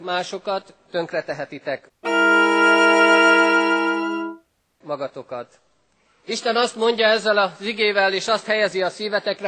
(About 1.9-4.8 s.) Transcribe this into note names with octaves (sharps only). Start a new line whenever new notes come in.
G#3 E4 A#4 E5 F6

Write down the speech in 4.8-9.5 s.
magatokat. Isten azt mondja ezzel az igével, és azt helyezi a szívetekre,